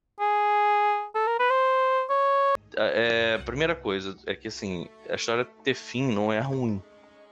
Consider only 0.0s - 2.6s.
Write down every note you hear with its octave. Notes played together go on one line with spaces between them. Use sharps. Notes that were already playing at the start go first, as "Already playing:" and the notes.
G#4
A4
A#4
B4
C5
C#5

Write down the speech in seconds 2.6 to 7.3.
É, a primeira coisa é que, assim, a história ter fim não é ruim.